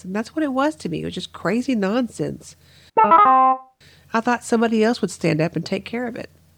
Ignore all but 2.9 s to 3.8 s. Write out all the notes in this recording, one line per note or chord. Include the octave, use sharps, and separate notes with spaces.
A4
G#3
E4
G#4
C4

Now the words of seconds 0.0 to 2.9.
And that's what it was to me. It was just crazy nonsense.